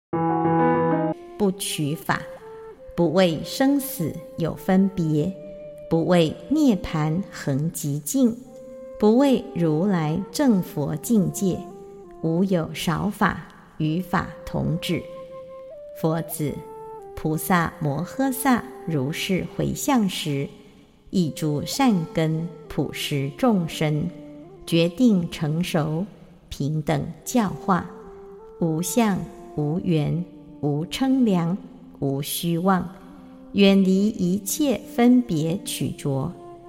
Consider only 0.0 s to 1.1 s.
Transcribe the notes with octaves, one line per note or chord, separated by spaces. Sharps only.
E3
F#4
E3
B3
E3
D#4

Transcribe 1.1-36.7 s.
不取法，不为生死有分别。不为涅盘恒极境，不为如来正佛境界，无有少法与法同止。佛子，菩萨摩诃萨如是回向时，一诸善根普施众生，决定成熟，平等教化，无相无缘无称量无虚妄，远离一切分别取着。